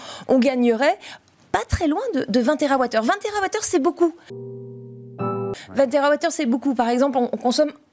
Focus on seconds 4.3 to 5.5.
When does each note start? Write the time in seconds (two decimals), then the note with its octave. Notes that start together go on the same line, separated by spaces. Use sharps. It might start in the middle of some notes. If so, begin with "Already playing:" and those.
Already playing: B2 G3 A#3
5.18 A#2 G3 B3 E6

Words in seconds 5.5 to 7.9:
20 TWh, c'est beaucoup. Par exemple, on, consomme